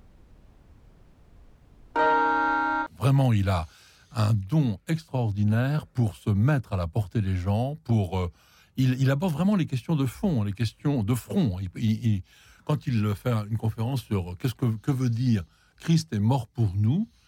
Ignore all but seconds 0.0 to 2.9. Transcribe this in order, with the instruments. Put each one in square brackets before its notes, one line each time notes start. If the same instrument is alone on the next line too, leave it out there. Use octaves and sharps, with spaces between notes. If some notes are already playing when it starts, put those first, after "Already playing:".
[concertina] C#4 D#4 [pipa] A#4 D#5